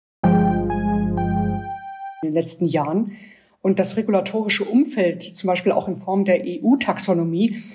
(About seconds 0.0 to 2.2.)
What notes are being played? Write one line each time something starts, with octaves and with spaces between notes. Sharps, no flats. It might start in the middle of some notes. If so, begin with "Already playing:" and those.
G1 G2 F3 G#3 G5
G#5
G5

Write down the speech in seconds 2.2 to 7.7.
den letzten Jahren. Und das regulatorische Umfeld, zum Beispiel auch in Form der EU-Taxonomie,